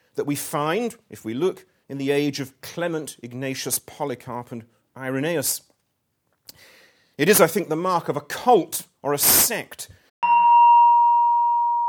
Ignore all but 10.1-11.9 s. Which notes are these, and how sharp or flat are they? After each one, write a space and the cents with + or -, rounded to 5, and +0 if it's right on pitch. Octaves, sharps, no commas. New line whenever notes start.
A#5 +30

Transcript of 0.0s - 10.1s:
that we find, if we look, in the age of Clement, Ignatius, Polycarp, and Irenaeus. It is, I think, the mark of a cult or a sect